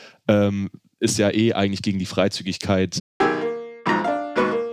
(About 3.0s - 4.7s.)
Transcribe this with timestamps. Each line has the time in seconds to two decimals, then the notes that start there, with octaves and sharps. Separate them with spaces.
3.20 B1 D#3 G4 G#4 G#5 E6
3.41 A#3
3.86 B1 F2 G#2 A#5
4.04 D4 F5
4.36 D#2 G#2 B2 B4 C#6
4.51 A#3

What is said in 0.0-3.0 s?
ähm, ist ja eh eigentlich gegen die Freizügigkeit